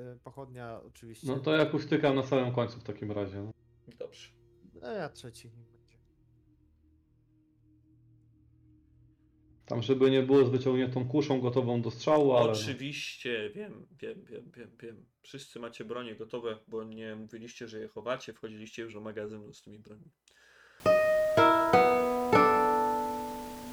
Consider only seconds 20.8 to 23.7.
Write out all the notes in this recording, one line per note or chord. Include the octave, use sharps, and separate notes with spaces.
D#5
E4 A#4
B3
D4 A4